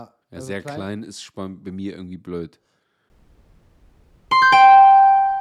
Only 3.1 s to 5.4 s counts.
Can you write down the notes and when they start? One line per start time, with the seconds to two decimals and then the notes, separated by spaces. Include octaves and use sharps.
4.31 C6
4.42 G6
4.52 G5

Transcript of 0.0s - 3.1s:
Ja, Also sehr klein, ist bei, bei mir irgendwie blöd.